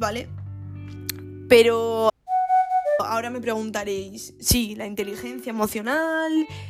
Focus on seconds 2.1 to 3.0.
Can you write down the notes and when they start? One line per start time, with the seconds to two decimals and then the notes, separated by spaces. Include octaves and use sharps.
2.28 F#5
2.48 F#5
2.70 F#5
2.85 D5